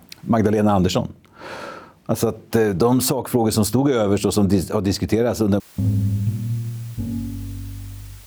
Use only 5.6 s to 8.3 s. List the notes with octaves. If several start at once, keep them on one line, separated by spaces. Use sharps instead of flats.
F#1 G#2 G3 C4
A#2
G1 A#3 C#4